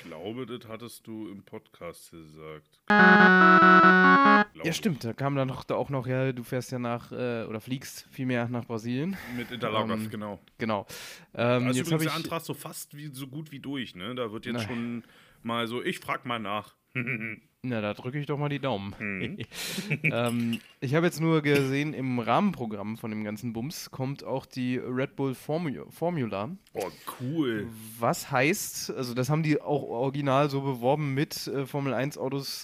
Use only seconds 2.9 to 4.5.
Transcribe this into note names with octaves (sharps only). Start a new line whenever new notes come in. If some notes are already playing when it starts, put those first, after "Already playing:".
Already playing: G#3
F#3
F#3
E4
F#3
F#3
C#4
G#3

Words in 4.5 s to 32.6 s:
Ja, stimmt. Da kam dann noch, da auch noch, ja, du fährst ja nach, äh, oder fliegst vielmehr nach Brasilien. Mit Interlagos, Ähm, genau. Genau. Ähm, ist jetzt übrigens habe der. Antrag so fast wie, so gut wie durch, ne? Da wird jetzt Na. schon mal so, ich frag mal nach. Na, da drücke ich doch mal die Daumen. Mhm. ähm, ich habe jetzt nur gesehen, im Rahmenprogramm von dem ganzen Bums kommt auch die Red Bull Formu Formula. Oh, cool. Was heißt, also das haben die auch original so beworben mit äh, Formel 1 Autos